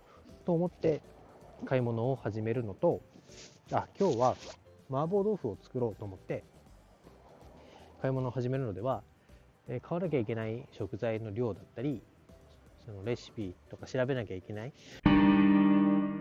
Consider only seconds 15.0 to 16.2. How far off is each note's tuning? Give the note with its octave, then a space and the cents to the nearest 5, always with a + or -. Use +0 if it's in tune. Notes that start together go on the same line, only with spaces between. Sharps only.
D#3 +10 G3 +15 D4 +0